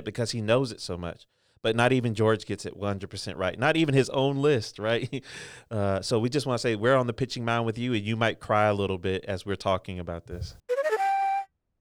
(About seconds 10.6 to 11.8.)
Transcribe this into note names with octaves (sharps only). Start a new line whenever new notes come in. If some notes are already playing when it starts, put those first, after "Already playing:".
B4
C#5
D#5
A4
G5